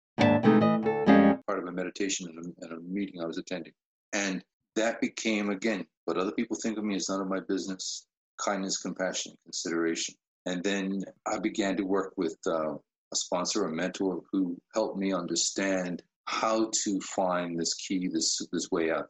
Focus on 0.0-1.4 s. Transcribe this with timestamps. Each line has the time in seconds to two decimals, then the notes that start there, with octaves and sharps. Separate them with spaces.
0.18 D#2 G#2 D4 F4 E5 A5
0.43 C3 E3 G#3 A3 C4 D#4
0.61 E3 D#5
0.83 D2 A4
1.06 F2 G3 G#3 C#4 G4 F5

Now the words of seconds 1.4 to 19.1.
part of a meditation in a, in a meeting I was attending. And that became, again, what other people think of me is none of my business kindness, compassion, consideration. And then I began to work with uh, a sponsor, a mentor who helped me understand how to find this key, this, this way out,